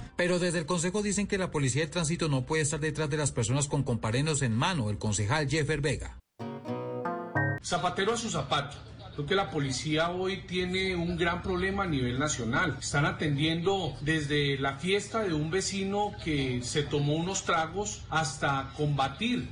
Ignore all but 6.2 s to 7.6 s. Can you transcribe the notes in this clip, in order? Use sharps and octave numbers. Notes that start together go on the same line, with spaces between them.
C#3 A#3 F#4
B2 F#3 D#4
F3 A3
G#2 C#3 D#4 G6 A#6